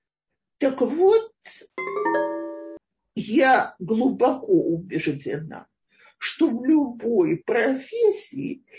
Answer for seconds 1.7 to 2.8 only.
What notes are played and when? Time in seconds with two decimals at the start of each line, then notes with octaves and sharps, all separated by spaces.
1.78 F#4
1.87 G4
1.96 G#4
2.05 E4
2.14 D5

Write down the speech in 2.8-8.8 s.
я глубоко убеждена, что в любой профессии